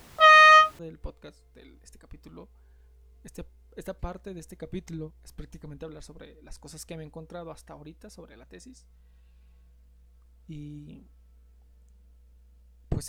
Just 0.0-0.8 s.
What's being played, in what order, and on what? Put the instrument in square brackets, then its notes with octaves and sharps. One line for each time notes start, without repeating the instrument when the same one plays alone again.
[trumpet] D#5